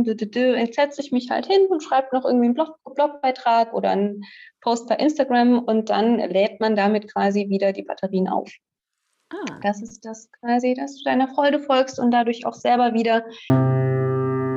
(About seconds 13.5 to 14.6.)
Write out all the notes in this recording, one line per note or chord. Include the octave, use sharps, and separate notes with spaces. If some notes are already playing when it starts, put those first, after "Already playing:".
Already playing: C3